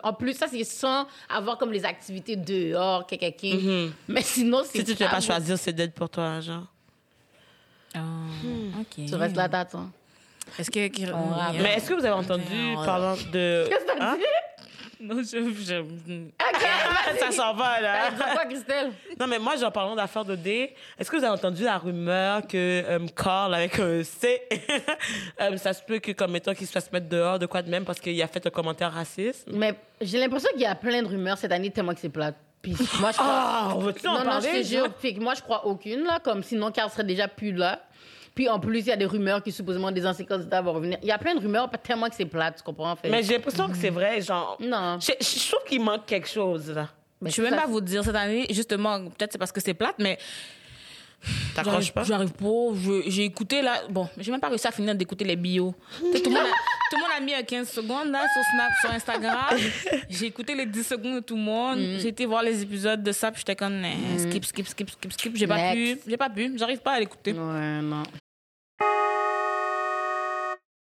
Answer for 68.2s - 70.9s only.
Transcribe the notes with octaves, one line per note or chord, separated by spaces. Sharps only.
F#4 G#4 D#5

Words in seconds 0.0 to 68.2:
En plus, ça, c'est sans avoir comme les activités dehors, quelqu'un. Mais sinon, c'est. Si tu ne peux pas choisir, c'est d'être pour toi, genre. Oh, OK. Tu restes là, t'attends. Est-ce que... Mais est-ce que vous avez entendu parlant de. Qu'est-ce que t'as Hein? dit? Non, je... je... ça s'en va, là. Dit quoi, Christelle? Non, mais moi, en parlant d'affaires de D, est-ce que vous avez entendu la rumeur que euh, Carl, avec un C, euh, ça se peut que, comme mettons, qu'il se fasse mettre dehors, de quoi de même, parce qu'il a fait un commentaire raciste? Mais j'ai l'impression qu'il y a plein de rumeurs cette année, tellement que c'est plate. Puis moi, je crois. Ah, on veut-tu en non, non, parler? je te jure. moi, je crois aucune, là. Comme sinon, Carl serait déjà plus là. Puis en plus, il y a des rumeurs que supposément des anciens candidats vont revenir. Il y a plein de rumeurs, pas tellement que c'est plate, tu comprends? Fait. Mais j'ai l'impression que c'est vrai, genre. Non. Je, je trouve qu'il manque quelque chose, là. Mais Je peux même ça, pas vous dire cette année, justement, peut-être c'est parce que c'est plate, mais T'accroches j'arrive pas? j'arrive pas. J'ai écouté là, bon, j'ai même pas réussi à finir d'écouter les bios. Sais, tout, le monde a, tout le monde a mis euh, 15 secondes là sur Snap, sur Instagram. J'ai écouté les 10 secondes de tout le monde. Mm. J'ai été voir les épisodes de ça, puis j'étais comme eh, skip, skip, skip, skip, skip. J'ai pas pu, j'ai pas pu, j'arrive pas à l'écouter. Ouais, non.